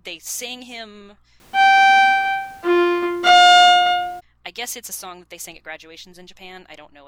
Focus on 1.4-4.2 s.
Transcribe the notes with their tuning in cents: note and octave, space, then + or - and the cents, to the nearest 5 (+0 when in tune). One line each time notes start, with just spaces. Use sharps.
G5 -10
F4 +0
F5 +35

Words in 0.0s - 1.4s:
they they sang him